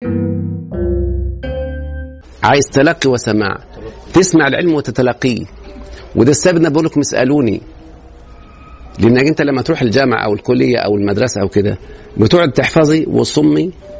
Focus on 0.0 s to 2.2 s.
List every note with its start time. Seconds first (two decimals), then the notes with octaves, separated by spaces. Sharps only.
0.02 G2 E3 A#3 B3
0.72 C2 F#2 F3
1.43 D2 D3 C4 G6